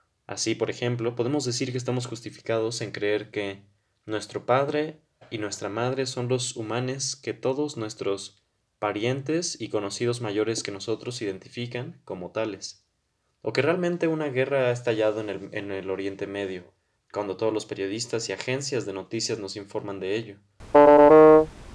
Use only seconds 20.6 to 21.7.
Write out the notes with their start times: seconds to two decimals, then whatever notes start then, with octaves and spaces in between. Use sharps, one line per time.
20.75 D3
20.87 D3
20.98 D3
21.10 D#3